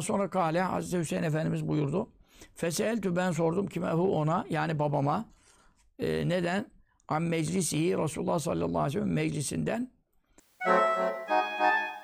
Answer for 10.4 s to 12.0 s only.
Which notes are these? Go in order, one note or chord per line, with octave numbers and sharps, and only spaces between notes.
F#5
F#3 A3 C4 E5
F#3 A3 C4
G#3 D#4 F#4 G#5
G#3 D#4 F#4 A5
G#5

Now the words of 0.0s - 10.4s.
sonra kale Hazreti Hüseyin Efendimiz buyurdu. Feseeltü ben sordum kime hu ona yani babama. E, neden? An meclisi Resulullah sallallahu aleyhi ve sellem meclisinden.